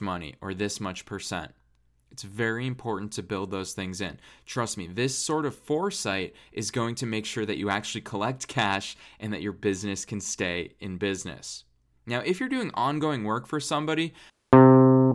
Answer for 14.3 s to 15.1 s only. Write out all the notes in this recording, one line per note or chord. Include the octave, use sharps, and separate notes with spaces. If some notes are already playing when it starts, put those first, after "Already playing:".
C3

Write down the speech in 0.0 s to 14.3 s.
money or this much percent. It's very important to build those things in. Trust me, this sort of foresight is going to make sure that you actually collect cash and that your business can stay in business. Now, if you're doing ongoing work for somebody,